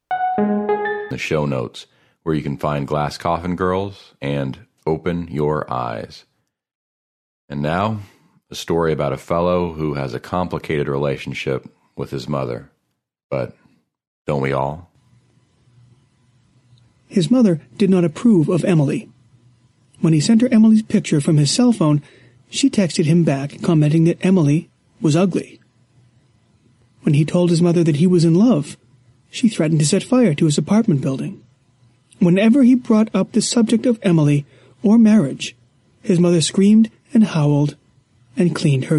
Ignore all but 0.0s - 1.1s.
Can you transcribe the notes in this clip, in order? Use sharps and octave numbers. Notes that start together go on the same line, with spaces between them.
F#5
G#3
G#4
A6